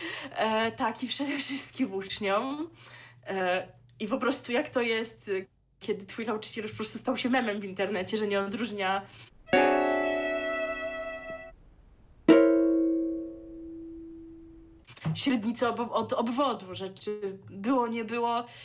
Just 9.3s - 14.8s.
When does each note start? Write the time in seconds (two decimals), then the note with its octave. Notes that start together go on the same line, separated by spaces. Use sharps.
9.53 C4 D4 F#4 G#4 C#5 E5
12.29 E4 A#4 C5 C#5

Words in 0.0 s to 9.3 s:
e, tak i przede wszystkim uczniom. E, I po prostu jak to jest, e, kiedy twój nauczyciel już po prostu stał się memem w internecie, że nie odróżnia